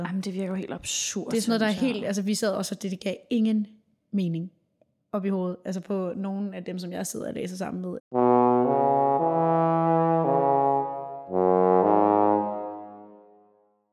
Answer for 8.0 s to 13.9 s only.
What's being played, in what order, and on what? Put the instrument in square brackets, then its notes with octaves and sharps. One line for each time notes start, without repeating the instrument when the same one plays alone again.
[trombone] B2
C#3
E3
C#3
F#2
G#2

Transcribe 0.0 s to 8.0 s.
Jamen, det virker jo helt absurd. Det er sådan noget, der er helt, altså vi sad også, og det, det gav ingen mening op i hovedet, altså på nogle af dem, som jeg sidder og læser sammen med,